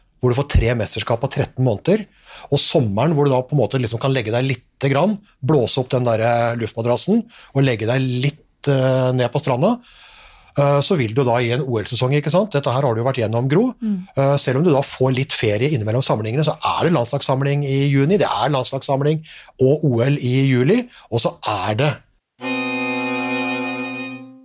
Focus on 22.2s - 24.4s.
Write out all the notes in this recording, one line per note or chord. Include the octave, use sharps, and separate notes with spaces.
B2 C4 D#6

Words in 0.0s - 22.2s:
hvor du får tre mesterskap på 13 måneder, og sommeren hvor du da på en måte liksom kan legge deg lite grann, blåse opp den der luftmadrassen og legge deg litt uh, ned på stranda, Uh, så vil du da i en OL-sesong, ikke sant? dette her har du jo vært gjennom, Gro, Eh, selv om du da får litt ferie innimellom samlingene, så er det landslagssamling i juni, det er landslagssamling og OL i juli, og så er det